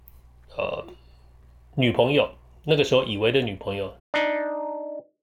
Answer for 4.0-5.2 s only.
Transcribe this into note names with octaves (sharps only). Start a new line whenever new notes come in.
D4 D#4